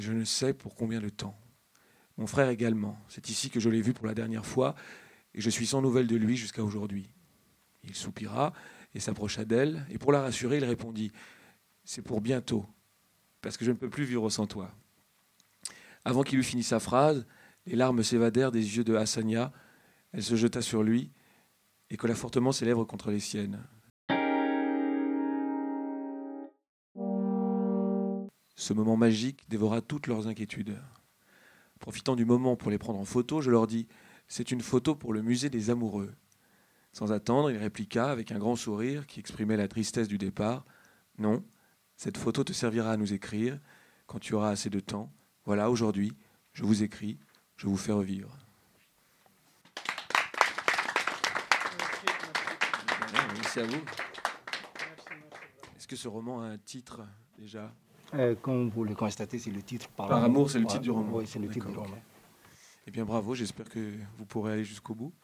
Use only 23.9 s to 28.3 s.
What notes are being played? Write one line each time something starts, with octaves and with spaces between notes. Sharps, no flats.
C#4 D#4 G4 G#4 A#4
G3 A#3